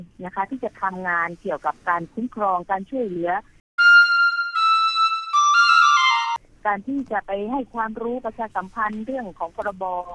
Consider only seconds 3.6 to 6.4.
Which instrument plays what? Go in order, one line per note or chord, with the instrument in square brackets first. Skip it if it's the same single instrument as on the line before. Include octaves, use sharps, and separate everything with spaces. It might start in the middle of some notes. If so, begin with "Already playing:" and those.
[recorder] F6
E6
D6
F6
E6
D6
C6
A#5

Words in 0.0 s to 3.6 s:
นะคะ ที่จะทำงานเกี่ยวกับการคุ้มครองการช่วยเหลือ